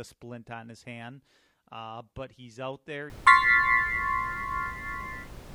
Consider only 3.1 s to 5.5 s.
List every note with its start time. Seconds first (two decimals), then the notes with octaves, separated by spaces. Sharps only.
3.27 C6 C#6 F6 A6 B6 C7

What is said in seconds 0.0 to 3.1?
a splint on his hand. Uh, but he's out there,